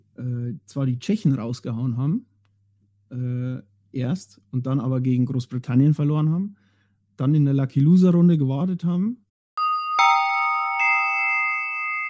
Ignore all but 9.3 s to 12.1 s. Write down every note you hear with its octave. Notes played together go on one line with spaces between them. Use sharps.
D#6
G5 A#5 E6 C#7
C7 E7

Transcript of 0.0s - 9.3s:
äh, zwar die Tschechen rausgehauen haben, äh, erst und dann aber gegen Großbritannien verloren haben, dann in der Lucky Loser Runde gewartet haben